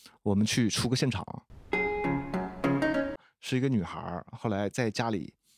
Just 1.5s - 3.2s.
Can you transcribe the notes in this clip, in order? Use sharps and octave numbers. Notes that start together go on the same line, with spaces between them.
F#2 G#4
C#3 F3
F#2
C#3 F3
D#4
C#4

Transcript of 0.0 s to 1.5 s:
我们去出个现场，